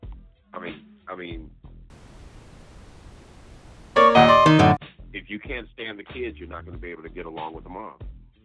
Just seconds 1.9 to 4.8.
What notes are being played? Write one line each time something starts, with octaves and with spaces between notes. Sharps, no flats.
A#3 C#5 D5 C#6
D#2 A#2 D#5 F#5
D5 C6
D#3 D#4
F#2 A2 D3 F#5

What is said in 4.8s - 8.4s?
if you can't stand the kids, you're not going to be able to get along with the mom.